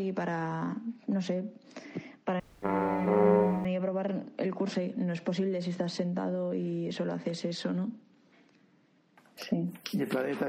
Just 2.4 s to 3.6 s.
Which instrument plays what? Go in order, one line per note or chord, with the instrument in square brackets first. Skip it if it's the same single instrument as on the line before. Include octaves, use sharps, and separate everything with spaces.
[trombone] G2 [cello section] F#3
[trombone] G#2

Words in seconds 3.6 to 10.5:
mí aprobar el curso no es posible si estás sentado y solo haces eso, ¿no? Sí. Y el planeta